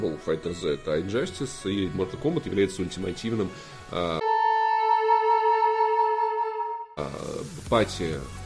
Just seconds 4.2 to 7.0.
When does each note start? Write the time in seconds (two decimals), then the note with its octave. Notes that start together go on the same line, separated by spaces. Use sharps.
4.21 A4 A#5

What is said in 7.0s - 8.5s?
пати